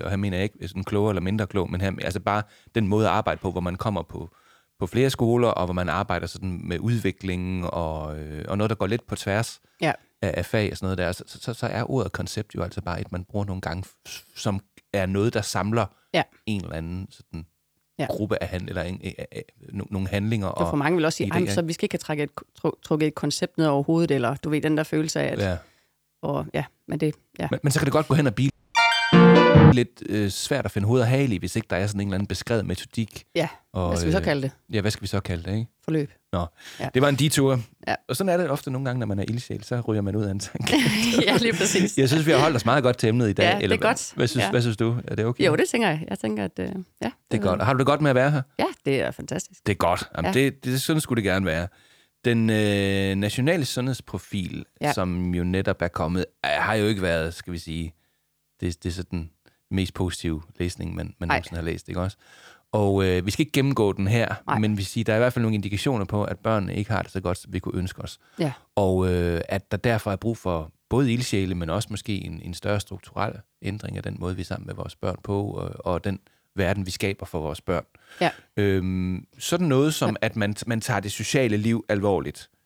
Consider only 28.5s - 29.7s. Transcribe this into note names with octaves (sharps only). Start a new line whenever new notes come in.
F5 A#5 D6
G6
D3 F3 A#3
D4 B4 D5
F#2 A2 D3 D#3